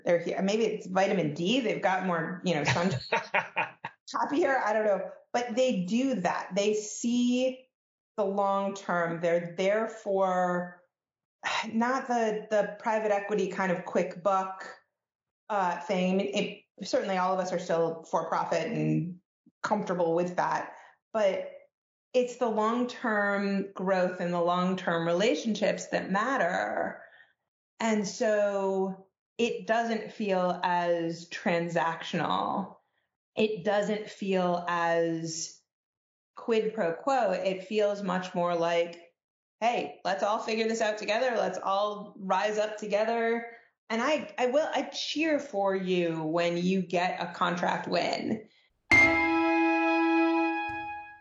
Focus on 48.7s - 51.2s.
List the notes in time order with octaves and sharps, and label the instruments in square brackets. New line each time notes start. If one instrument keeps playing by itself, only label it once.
[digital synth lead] E4 [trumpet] G#5 [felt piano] C7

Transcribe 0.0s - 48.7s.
they're here, maybe it's vitamin D, they've got more you know sun here, I don't know, but they do that. They see the long term. They're there for not the the private equity kind of quick buck uh, thing. It, certainly, all of us are still for profit and comfortable with that, but it's the long term growth and the long term relationships that matter. And so it doesn't feel as transactional. It doesn't feel as quid pro quo. It feels much more like hey, let's all figure this out together. Let's all rise up together. And I, I will, I cheer for you when you get a contract win,